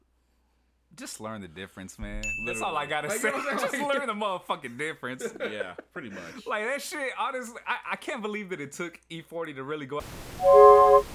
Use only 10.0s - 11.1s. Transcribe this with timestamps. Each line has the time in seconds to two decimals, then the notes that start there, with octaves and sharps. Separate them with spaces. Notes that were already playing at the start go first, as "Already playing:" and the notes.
10.39 F#5
10.44 C#5
10.48 C6
10.53 G#4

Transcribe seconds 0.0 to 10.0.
Just learn the difference, man. That's all I gotta Like, say. you know Just learn the motherfucking difference. Yeah, pretty much. Like that shit, honestly, I, I can't believe that it took E40 to really go